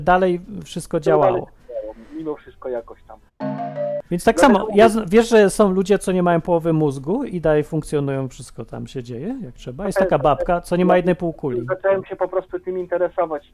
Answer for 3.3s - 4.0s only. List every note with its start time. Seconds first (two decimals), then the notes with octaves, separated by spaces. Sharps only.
3.40 D3 G#3 C4 D#5
3.58 F5
3.76 D5